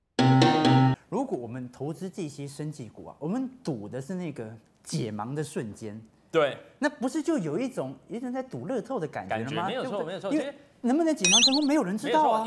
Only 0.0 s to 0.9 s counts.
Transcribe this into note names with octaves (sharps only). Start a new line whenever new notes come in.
C3
D#3
C3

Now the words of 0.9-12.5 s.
如果我们投资这些生技股啊，我们赌的是那个解盲的瞬间，对，那不是就有一种有一种在赌乐透的感觉吗？没有错，没有错。因为能不能解盲成功，没有人知道啊。